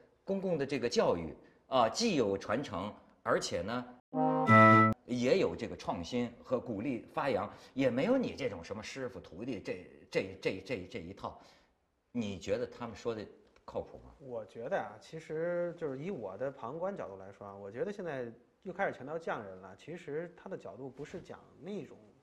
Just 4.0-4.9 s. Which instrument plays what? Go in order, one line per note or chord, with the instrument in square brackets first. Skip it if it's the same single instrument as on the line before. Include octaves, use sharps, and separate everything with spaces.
[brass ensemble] D#3 C4
[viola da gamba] A2 [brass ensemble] A3 E4 [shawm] E5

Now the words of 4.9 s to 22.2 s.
也有这个创新和鼓励发扬，也没有你这种什么师傅徒弟这这这这这一套，你觉得他们说的靠谱吗？我觉得啊，其实就是以我的旁观角度来说啊，我觉得现在又开始强调匠人了。其实他的角度不是讲那种